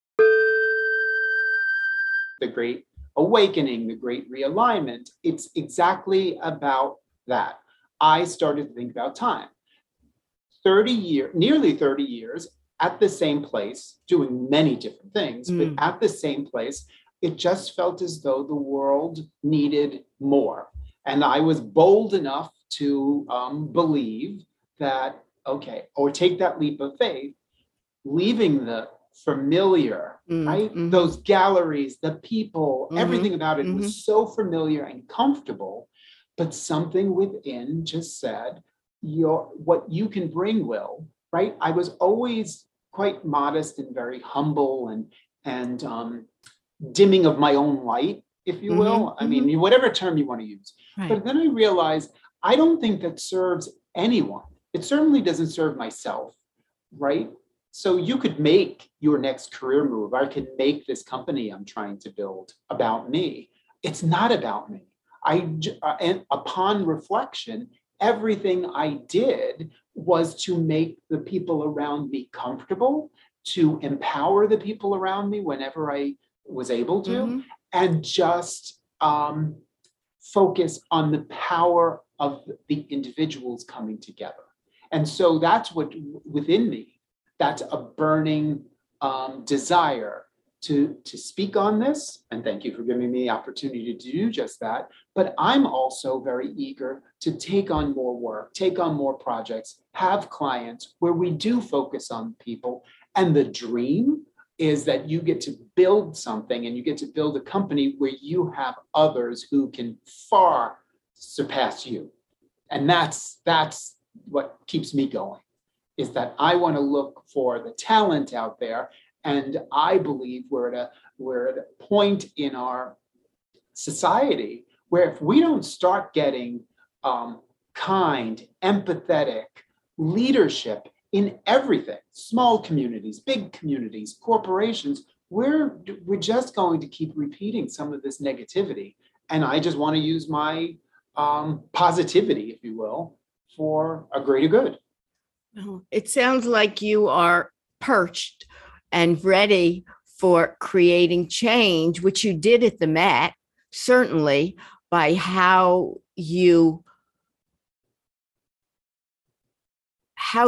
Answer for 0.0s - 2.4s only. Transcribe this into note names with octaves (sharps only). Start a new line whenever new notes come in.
A4 G6